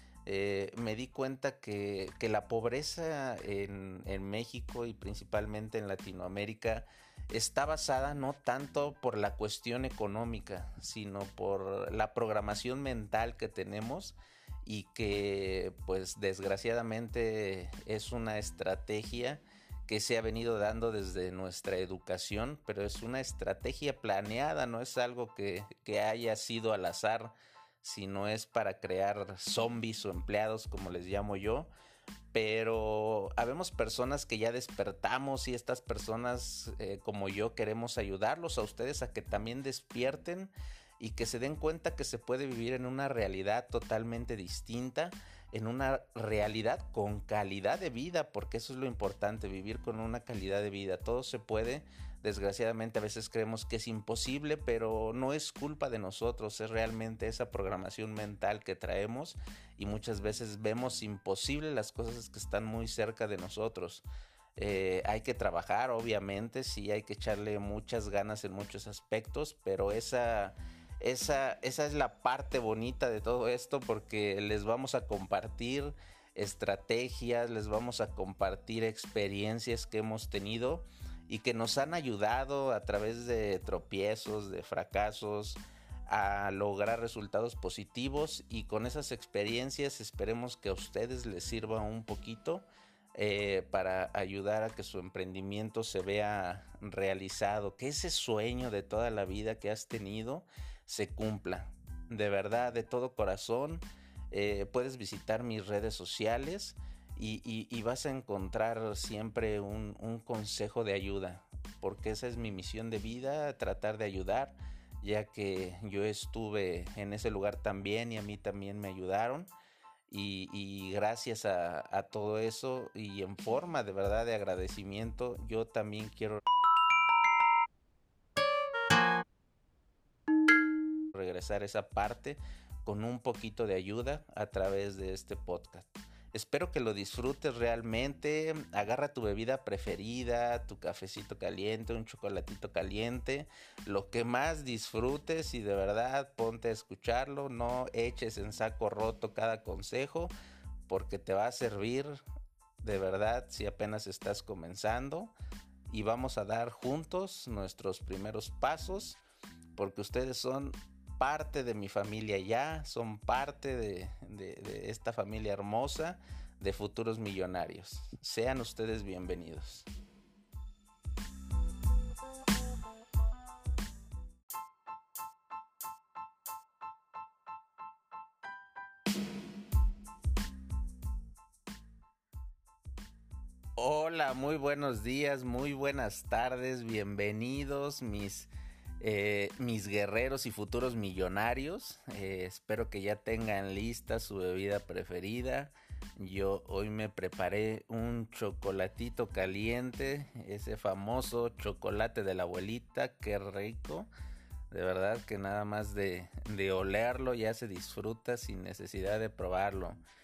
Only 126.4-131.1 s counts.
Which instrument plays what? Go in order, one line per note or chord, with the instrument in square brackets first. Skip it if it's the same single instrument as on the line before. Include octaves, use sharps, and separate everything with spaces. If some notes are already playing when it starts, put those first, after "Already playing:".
[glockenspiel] B5
E6
F7
D7
A#5
C7
A#5
[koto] C#5 [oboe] D5
[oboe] A#4
[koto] F3 A#3 F#4 [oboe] G#5
[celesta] D#4
[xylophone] F6 G#6 C7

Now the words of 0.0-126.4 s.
eh, me di cuenta que, la pobreza en, en, México y principalmente en Latinoamérica está basada no tanto por la cuestión económica, sino por la programación mental que tenemos y que pues desgraciadamente es una estrategia que se ha venido dando desde nuestra educación, pero es una estrategia planeada, no es algo que, haya sido al azar, sino es para crear zombies o empleados, como les llamo yo. Pero habemos personas que ya despertamos y estas personas eh, como yo queremos ayudarlos a ustedes a que también despierten y que se den cuenta que se puede vivir en una realidad totalmente distinta, en una realidad con calidad de vida, porque eso es lo importante, vivir con una calidad de vida. Todo se puede, desgraciadamente a veces creemos que es imposible, pero no es culpa de nosotros, es realmente esa programación mental que traemos y muchas veces vemos imposible las cosas que están muy cerca de nosotros. Eh, hay que trabajar, obviamente, sí hay que echarle muchas ganas en muchos aspectos, pero esa esa, esa es la parte bonita de todo esto porque les vamos a compartir estrategias, les vamos a compartir experiencias que hemos tenido y que nos han ayudado a través de tropiezos, de fracasos, a lograr resultados positivos. Y con esas experiencias esperemos que a ustedes les sirva un poquito eh, para ayudar a que su emprendimiento se vea realizado, que ese sueño de toda la vida que has tenido se cumpla. De verdad, de todo corazón, eh, puedes visitar mis redes sociales y, vas a encontrar siempre un, un consejo de ayuda, porque esa es mi misión de vida, tratar de ayudar, ya que yo estuve en ese lugar también y a mí también me ayudaron. Y, gracias a, todo eso y en forma de verdad de agradecimiento, yo también quiero